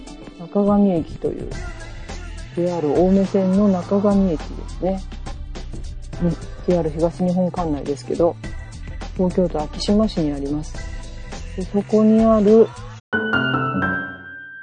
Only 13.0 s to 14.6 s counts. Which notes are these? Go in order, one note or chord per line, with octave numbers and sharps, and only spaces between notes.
A3 F#6
C3 F6
D3 E6
F#2
G6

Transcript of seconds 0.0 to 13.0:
中上駅という JR 青梅線の中上駅ですね。JR 東日本管内ですけど、東京都昭島市にあります。でそこにある、